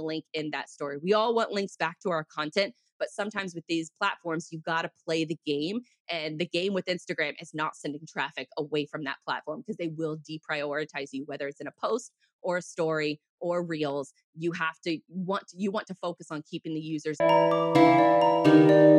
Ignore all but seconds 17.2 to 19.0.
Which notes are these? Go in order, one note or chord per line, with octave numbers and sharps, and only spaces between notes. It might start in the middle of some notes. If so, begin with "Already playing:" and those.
Already playing: E3 E4 D5
A#5
D6
E3 E4 F5
D5
A#5
D#3 D#4 G4
D5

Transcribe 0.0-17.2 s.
a link in that story. We all want links back to our content, but sometimes with these platforms, you've got to play the game. And the game with Instagram is not sending traffic away from that platform because they will deprioritize you, whether it's in a post or a story or reels you have to want to, you want to focus on keeping the users